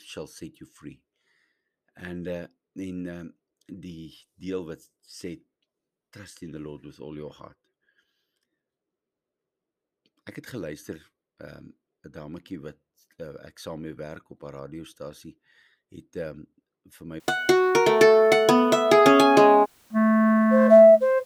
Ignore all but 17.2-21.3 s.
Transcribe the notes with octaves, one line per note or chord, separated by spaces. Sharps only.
F#5
F#4
A#4
A3
A4
F#5
B3
E5
G#4
C#4
G#5
G#3
A3
C5
E5
C5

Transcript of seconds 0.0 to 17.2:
shall set you free. En uh en uh, die deel wat sê trust in the Lord with all your heart. Ek het geluister ehm um, 'n dametjie wat uh, ek saam mee werk op 'n radiostasie het ehm um, vir my